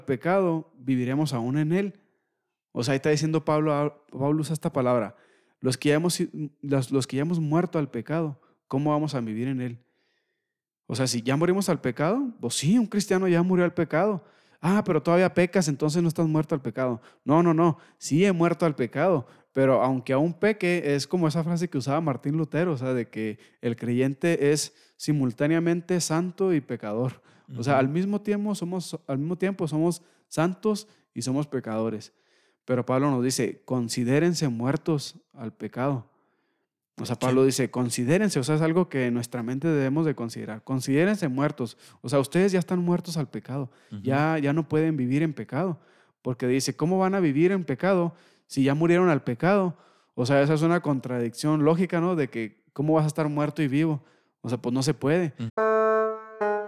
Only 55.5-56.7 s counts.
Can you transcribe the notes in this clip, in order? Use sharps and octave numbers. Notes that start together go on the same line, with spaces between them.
A3
G#3